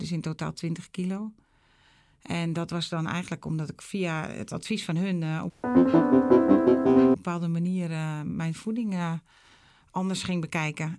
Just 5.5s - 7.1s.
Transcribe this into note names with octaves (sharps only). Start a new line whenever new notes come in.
B3
F2 C4
C4
E3 B3 D4
C3 C4
B2 C4 E4
G2 C4 E4
B2 C4
C3 B3
C4